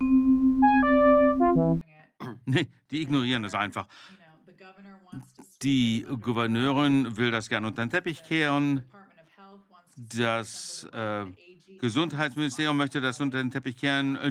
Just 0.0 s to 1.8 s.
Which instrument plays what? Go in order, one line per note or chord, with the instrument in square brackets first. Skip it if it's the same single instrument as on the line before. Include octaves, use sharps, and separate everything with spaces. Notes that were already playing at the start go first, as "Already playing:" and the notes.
[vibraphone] C4
[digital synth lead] G#5
D5
F4
E3